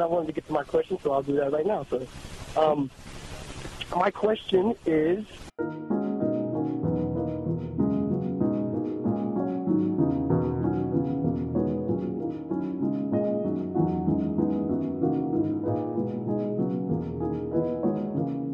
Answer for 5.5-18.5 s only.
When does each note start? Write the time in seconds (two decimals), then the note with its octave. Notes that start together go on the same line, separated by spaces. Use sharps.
5.59 D#3 A#3 D#4 A#4
5.90 G#3 C#4 F#4
6.20 B2 G#3 D#4 A#4 D#5
6.52 D#3 A#3 C#4 F#4 A#4
6.83 E2 B2 F#3 B3 D#4
7.15 D#3 A#3 E4 B4 D#5
7.46 E2 B2 A#3
7.78 F#2 C#3 G#3
8.10 C#3 F#3 B3
8.40 B2 G#3 D#4
8.73 B2 A#3 D#4 G#4
9.04 A#2 G#3 C#4
9.36 F#3 C#4 F#4 C#5
9.67 G#2 D#3 F#3
9.98 E2 C#3 E3 B3 D#4
10.29 E2 B2 A#3 D#4 F#4
10.60 D#3 F#3 C#4 F#4
10.92 C#3 E3 B3
11.24 E2 B2 A#3
11.54 D#3 G#3 B3 F#4 C#5
11.87 A#2 F#3 C#4 G#4
12.18 D#3 A#3 E4
12.49 D#3 F#3 C#4 E4
12.80 C#3 G#3 D#4
13.12 A#2 G#3 C#4 G#4 D#5
13.43 F#2 D#3 F#3
13.75 E2 D#3 F#3 C#4 F#4
14.07 F#2 E3 G#3 D#4
14.38 F#2 E3 G#3 B3 D#4
14.69 F#2 D#3 F#3 B3 F#4
15.01 C#3 E3 A#3 D#4 F#4
15.33 G#2 D#3 A#3 E4
15.64 A#2 A#3 D#4 G#4 B4
15.95 B2 G#3 B3 E4 B4
16.26 B2 G#3 D#4 G#4 D#5
16.58 C#3 F#3 B3
16.89 E2 B2 A#3 C#4 G#4
17.20 D#3 A#3 E4 G#4
17.51 E3 B3 E4 B4 D#5
17.83 D#3 G#3 D#4 F#4 C#5
18.15 C#3 E3 A#3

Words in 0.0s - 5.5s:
I wanted to get to my question, so I'll do that right now. So, um, my question is